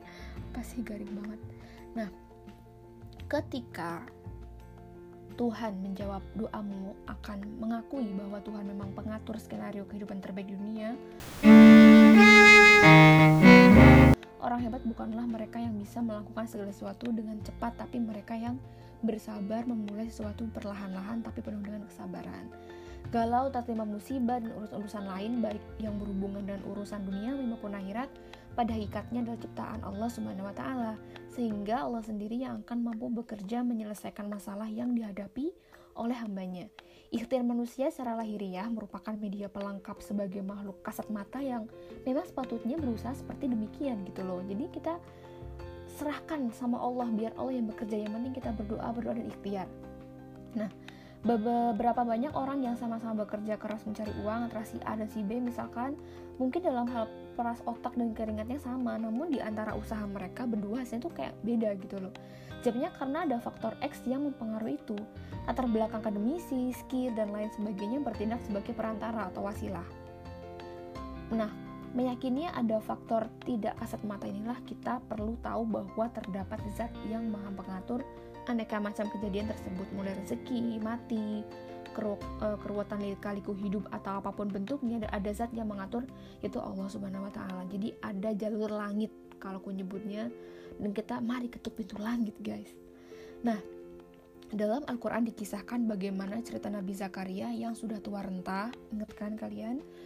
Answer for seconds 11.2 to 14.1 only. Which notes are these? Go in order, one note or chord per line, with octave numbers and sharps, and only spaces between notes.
A3 D4
G#4
D#3
F#3 B3
D#2 C3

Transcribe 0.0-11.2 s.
Pasti garing banget. Nah ketika Tuhan menjawab doamu akan mengakui bahwa Tuhan memang pengatur skenario kehidupan terbaik dunia